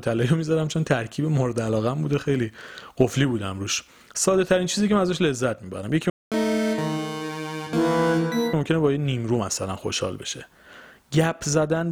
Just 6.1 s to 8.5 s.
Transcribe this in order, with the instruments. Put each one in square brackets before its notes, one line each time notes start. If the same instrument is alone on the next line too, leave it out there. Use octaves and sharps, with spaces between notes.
[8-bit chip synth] A3 D#4
D#3
[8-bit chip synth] D#3 A#3 [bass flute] E3
[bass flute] A#3 [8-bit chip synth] B6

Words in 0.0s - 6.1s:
طلایی رو می‌ذارم چون ترکیب مورد علاقم بوده خیلی قفلی بودم روش. ساده ترین چیزی که من ازش لذت می‌برم یکی